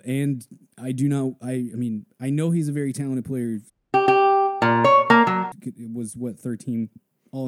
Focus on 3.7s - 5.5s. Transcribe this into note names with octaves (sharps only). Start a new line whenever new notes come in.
G4
G4
A#2
C#5
A#3
F#3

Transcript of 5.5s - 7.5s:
It was what 13 All